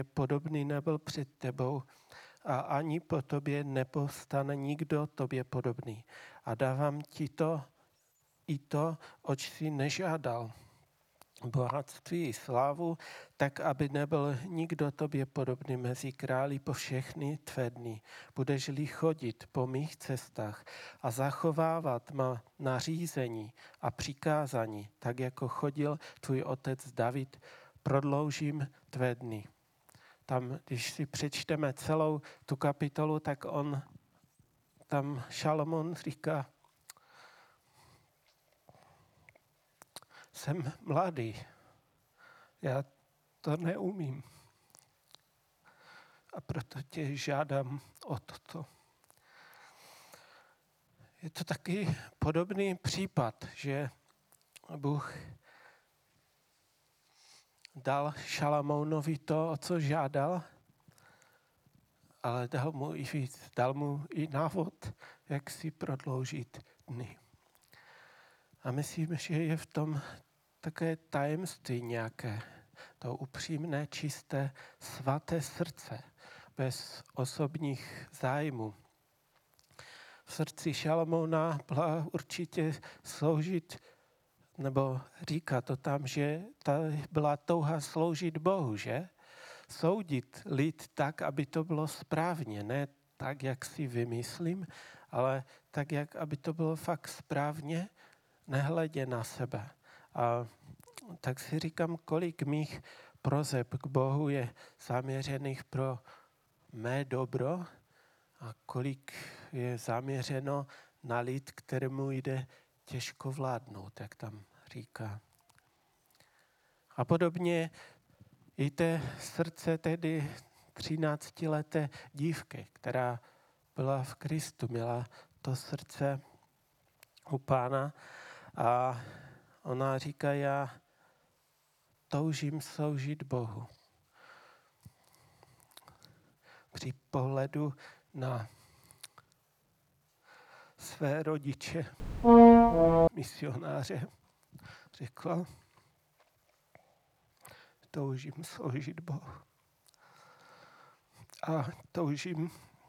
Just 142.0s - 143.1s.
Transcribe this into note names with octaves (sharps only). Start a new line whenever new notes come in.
A#3
E3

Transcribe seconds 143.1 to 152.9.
misionáře, řekla, toužím sloužit Bohu. A toužím